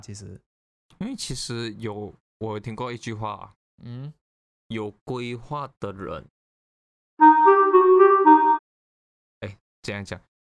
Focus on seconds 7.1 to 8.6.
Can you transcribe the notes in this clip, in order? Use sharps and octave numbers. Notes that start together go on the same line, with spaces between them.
D#4
G4
F#4
G4
D#4